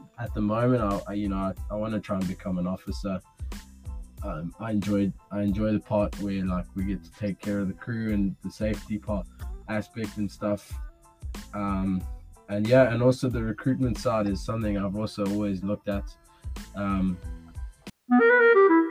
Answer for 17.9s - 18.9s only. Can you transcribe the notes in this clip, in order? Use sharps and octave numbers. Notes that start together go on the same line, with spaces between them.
B3
A#4
B4
A#4
G4
E4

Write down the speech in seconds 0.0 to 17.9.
at the moment, I, I you know I, I want to try and become an officer. Um, I enjoyed I enjoy the part where like we get to take care of the crew and the safety part aspect and stuff. Um, and yeah, and also the recruitment side is something I've also always looked at. Um,